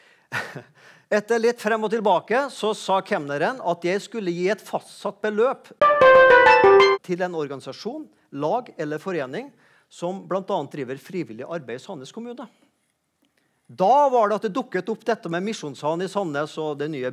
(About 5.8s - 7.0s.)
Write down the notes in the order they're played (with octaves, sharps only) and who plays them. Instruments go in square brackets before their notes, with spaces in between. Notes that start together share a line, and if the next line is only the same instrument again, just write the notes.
[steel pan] D5
C5
C5
B4
A5
G4
C6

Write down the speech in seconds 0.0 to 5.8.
Etter litt frem og tilbake så sa kemneren at jeg skulle gi et fastsatt beløp